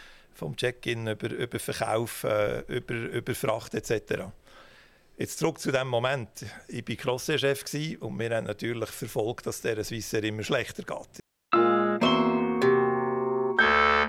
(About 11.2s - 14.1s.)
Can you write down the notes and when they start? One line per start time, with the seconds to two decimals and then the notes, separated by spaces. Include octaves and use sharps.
11.53 A#2 G#3 F4 E6
12.01 E2 A#3 C4 F#4 C5 E5 G7
12.62 C3
13.59 D2 A4 G6 G#6